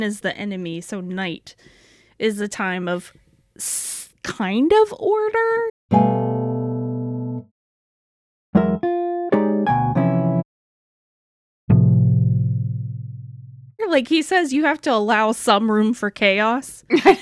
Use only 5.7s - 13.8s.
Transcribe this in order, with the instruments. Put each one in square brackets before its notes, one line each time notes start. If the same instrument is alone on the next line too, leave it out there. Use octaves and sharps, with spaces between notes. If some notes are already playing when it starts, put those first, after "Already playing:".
[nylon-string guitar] B2 G3 A3 G4 F5 G#5
[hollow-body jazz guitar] E2 F#3 G#3 E4 A#4 E5
F4
G#3 D#4 G4 G#4 C#5 D5
D2 B2 F#3 G5 G#5
C3 E3 F3 C#4 E4
[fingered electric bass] A2 C3 F3